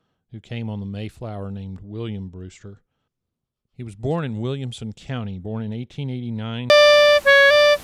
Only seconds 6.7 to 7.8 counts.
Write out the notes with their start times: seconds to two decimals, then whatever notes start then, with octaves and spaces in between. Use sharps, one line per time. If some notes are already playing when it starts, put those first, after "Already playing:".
Already playing: D5
7.25 C#5
7.50 D5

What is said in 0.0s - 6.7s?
who came on the Mayflower named William Brewster. He was born in Williamson County, born in 1889.